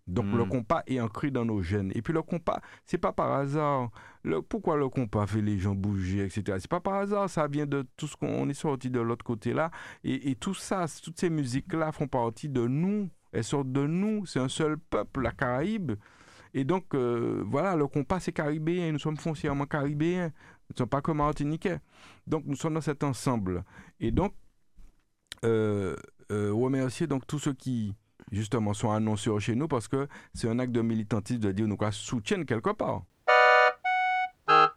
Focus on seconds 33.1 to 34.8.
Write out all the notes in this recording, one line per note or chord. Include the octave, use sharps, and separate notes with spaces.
B4 D5 D#5 F#5 F6
F#5
D#3 G#4 G#5 E6 F6 G6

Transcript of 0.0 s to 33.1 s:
Donc le compas est ancré dans nos gènes. Et puis le compas, c'est pas par hasard. Le, pourquoi le compas fait les gens bouger, etc. C'est pas par hasard, ça vient de tout ce qu'on on est sorti de l'autre côté là. Et, et tout ça, toutes ces musiques-là font partie de nous. Elles sortent de nous. C'est un seul peuple, la Caraïbe. Et donc, euh, voilà, le compas, c'est caribéen. Nous sommes foncièrement caribéens. Nous ne sommes pas comme martiniquais. Donc, nous sommes dans cet ensemble. Et donc, euh, euh, remercier donc tous ceux qui, justement, sont annonceurs chez nous parce que c'est un acte de militantisme de dire nous quoi soutiennent quelque part